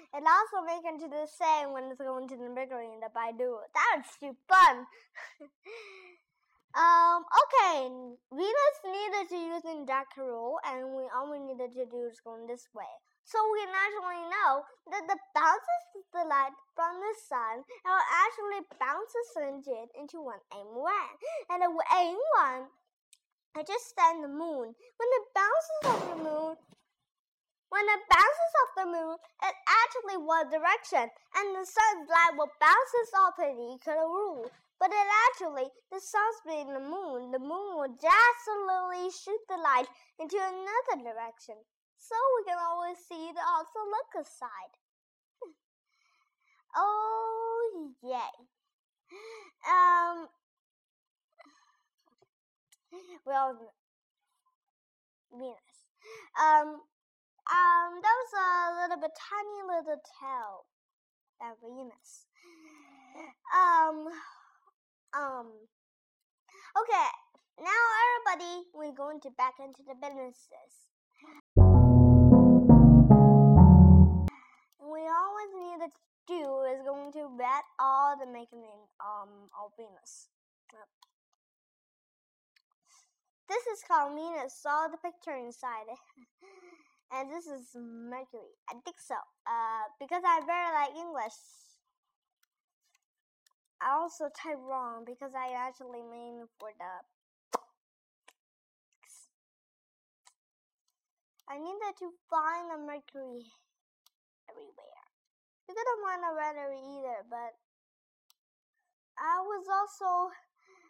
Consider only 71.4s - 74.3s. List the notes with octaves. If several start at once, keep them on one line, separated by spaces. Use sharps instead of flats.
F#1 F#2
F1 B2
F3 G#3 B3
A#1 C3 D#3 A#3
C#3 G#3
E2 D3 F3 F#3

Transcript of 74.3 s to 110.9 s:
And we always need to do is going to bet all the making um of Venus. This is called Venus. Saw the picture inside and this is Mercury. I think so. Uh, because I very like English. I also type wrong because I actually mean for the. I needed to find the Mercury everywhere. You couldn't find the Mercury either, but I was also